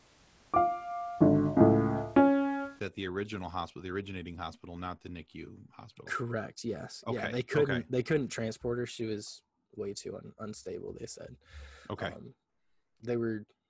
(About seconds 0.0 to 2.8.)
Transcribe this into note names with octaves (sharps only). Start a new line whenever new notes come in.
F5 D6
G#1 D3
C#2 A2
C#4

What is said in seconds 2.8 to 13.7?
at the original hospital, the originating hospital, not the NICU hospital. Correct. Yes. Okay. Yeah. They couldn't. Okay. They couldn't transport her. She was way too un, unstable. They said. Okay. Um, they were